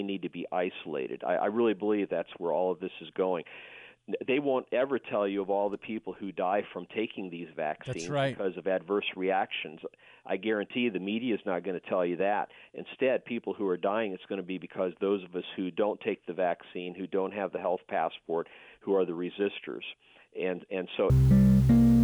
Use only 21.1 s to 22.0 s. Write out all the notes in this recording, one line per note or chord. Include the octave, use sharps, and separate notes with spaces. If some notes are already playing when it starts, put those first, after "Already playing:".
Already playing: C2 C3
G3
A#3